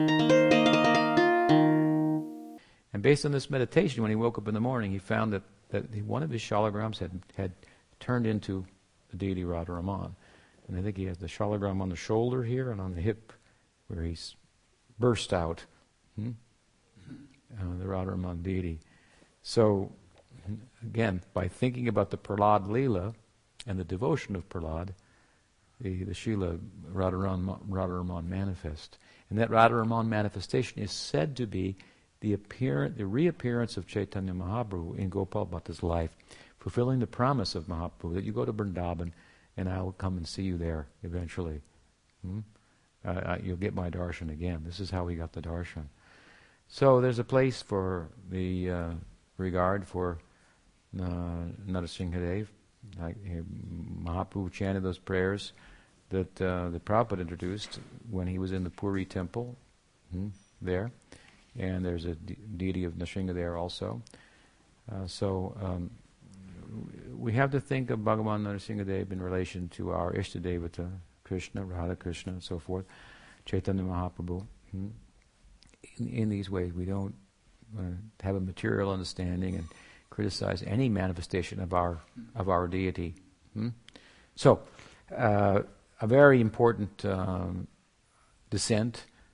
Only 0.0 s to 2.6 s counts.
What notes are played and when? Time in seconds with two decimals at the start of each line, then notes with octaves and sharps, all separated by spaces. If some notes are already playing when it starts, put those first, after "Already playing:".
Already playing: D#3
0.08 A#5
0.19 A#3
0.30 C5
0.51 A#3 D#5
0.66 F5
0.73 D#5
0.84 A#3
0.95 F5
1.17 F4
1.49 D#3